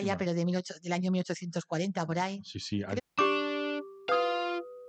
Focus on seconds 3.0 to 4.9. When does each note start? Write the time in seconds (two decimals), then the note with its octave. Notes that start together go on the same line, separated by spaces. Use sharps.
3.19 D4 G4 D6
4.09 F4 B4 F5 D#6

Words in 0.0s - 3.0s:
ya, pero de 18 del año 1840 por ahí. Sí, sí, Creo